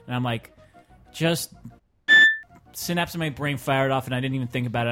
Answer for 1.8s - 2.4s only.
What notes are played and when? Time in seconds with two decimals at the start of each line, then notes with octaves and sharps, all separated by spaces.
2.09 A6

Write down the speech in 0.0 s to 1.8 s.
And I'm like, just